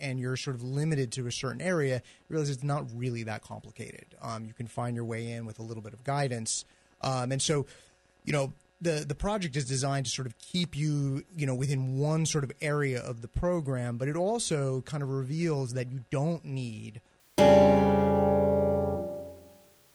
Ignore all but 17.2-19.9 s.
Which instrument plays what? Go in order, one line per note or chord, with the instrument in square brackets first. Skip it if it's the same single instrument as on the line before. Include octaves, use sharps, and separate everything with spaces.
[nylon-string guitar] F2 C#3 G3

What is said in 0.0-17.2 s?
and you're sort of limited to a certain area, you realize it's not really that complicated. Um, you can find your way in with a little bit of guidance, um, and so you know the the project is designed to sort of keep you you know within one sort of area of the program but it also kind of reveals that you don't need